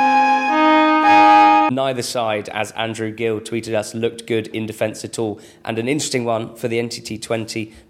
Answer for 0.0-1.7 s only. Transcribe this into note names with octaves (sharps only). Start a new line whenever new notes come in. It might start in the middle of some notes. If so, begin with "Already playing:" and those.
Already playing: C4 G#5
D#4
D#4 G#5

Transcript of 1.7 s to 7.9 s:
Neither side, as Andrew Gill tweeted us, looked good in defence at all. And an interesting one for the NTT 20